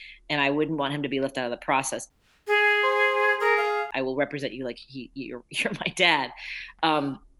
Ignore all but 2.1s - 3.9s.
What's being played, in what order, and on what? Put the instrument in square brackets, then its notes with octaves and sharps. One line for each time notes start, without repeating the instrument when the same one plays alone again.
[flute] G#4
[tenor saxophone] C5
[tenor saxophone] G#4 [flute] A#4
[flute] F5